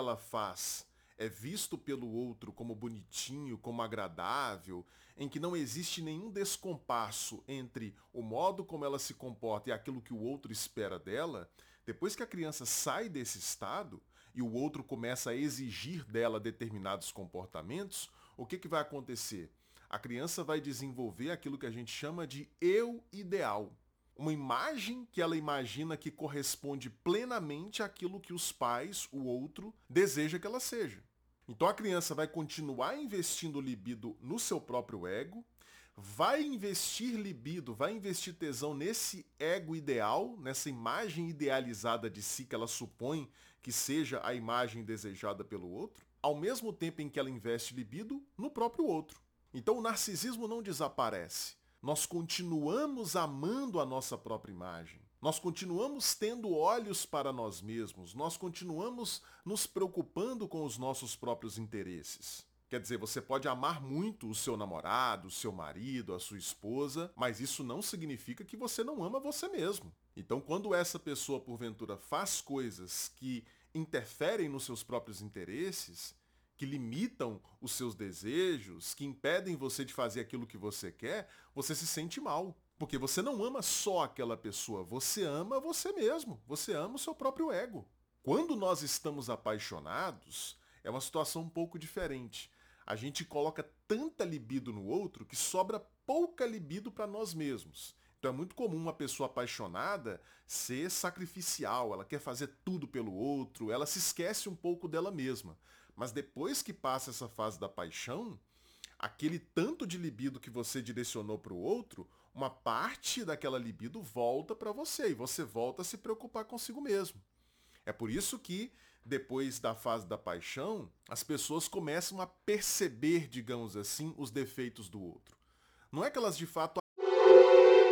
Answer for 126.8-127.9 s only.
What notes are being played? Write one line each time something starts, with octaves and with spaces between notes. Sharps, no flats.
F#4 G4 A4 B4 C5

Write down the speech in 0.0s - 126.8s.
ela faz é visto pelo outro como bonitinho, como agradável, em que não existe nenhum descompasso entre o modo como ela se comporta e aquilo que o outro espera dela, depois que a criança sai desse estado e o outro começa a exigir dela determinados comportamentos, o que, que vai acontecer? A criança vai desenvolver aquilo que a gente chama de eu ideal uma imagem que ela imagina que corresponde plenamente àquilo que os pais, o outro, deseja que ela seja. Então a criança vai continuar investindo libido no seu próprio ego, vai investir libido, vai investir tesão nesse ego ideal, nessa imagem idealizada de si que ela supõe que seja a imagem desejada pelo outro, ao mesmo tempo em que ela investe libido no próprio outro. Então o narcisismo não desaparece nós continuamos amando a nossa própria imagem. Nós continuamos tendo olhos para nós mesmos, nós continuamos nos preocupando com os nossos próprios interesses. Quer dizer, você pode amar muito o seu namorado, o seu marido, a sua esposa, mas isso não significa que você não ama você mesmo. Então, quando essa pessoa porventura faz coisas que interferem nos seus próprios interesses, que limitam os seus desejos, que impedem você de fazer aquilo que você quer, você se sente mal. Porque você não ama só aquela pessoa, você ama você mesmo, você ama o seu próprio ego. Quando nós estamos apaixonados, é uma situação um pouco diferente. A gente coloca tanta libido no outro que sobra pouca libido para nós mesmos. Então é muito comum uma pessoa apaixonada ser sacrificial, ela quer fazer tudo pelo outro, ela se esquece um pouco dela mesma. Mas depois que passa essa fase da paixão, aquele tanto de libido que você direcionou para o outro, uma parte daquela libido volta para você e você volta a se preocupar consigo mesmo. É por isso que depois da fase da paixão, as pessoas começam a perceber, digamos assim, os defeitos do outro. Não é que elas de fato